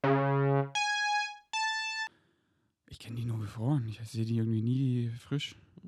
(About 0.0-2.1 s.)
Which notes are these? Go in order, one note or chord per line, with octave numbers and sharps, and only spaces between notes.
C#3
G#5
A5